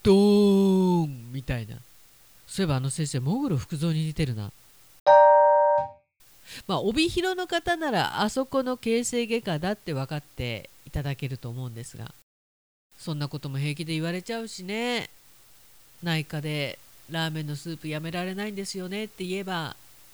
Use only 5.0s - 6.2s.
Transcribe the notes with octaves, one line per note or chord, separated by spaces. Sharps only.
D5 G5 A#5